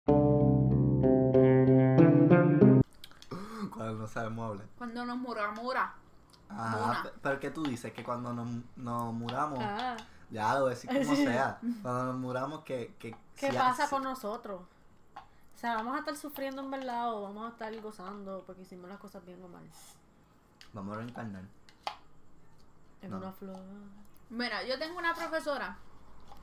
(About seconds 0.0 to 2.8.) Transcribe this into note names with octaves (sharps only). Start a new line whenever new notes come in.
C2 D3
C2
D2
C3
C3
C3
D3 E3
D3 F3
C3 G#3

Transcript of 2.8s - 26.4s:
Cuando no sabemos hablar. Cuando nos. Ajá, Muna. pe- pero ¿qué tú dices? Que cuando nos, nos muramos, Ah, ya lo voy a decir como sea. Cuando nos muramos, que. que ¿Qué si- pasa con nosotros? O sea, ¿vamos a estar sufriendo en verdad o vamos a estar gozando porque hicimos las cosas bien o mal? Vamos a reencarnar. En No. una flor. Mira, yo tengo una profesora